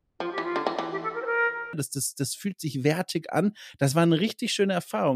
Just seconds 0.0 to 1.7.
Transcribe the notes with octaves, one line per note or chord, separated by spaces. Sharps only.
F3 F4
G4
E3
F4
D3
E3
E3
G4
A4
A#4
C5
A#4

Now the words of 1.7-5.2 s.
Das, das, das fühlt sich wertig an. Das war eine richtig schöne Erfahrung.